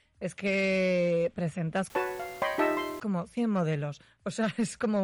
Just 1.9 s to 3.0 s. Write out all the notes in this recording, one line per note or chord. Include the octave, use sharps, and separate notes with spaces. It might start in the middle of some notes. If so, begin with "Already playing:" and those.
F#4 B4 C#5 A5
F5
C#5 D#5 G5 B5 C6
D#4 F4 G4 D#5 E5 A5
C6